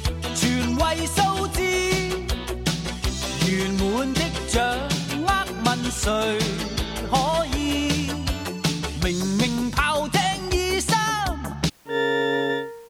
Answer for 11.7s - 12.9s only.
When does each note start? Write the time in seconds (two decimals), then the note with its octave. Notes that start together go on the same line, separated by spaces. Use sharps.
11.88 C#3 A#4 A6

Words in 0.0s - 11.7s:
全为数字。圆满的掌握问谁可以？明明炮正二三，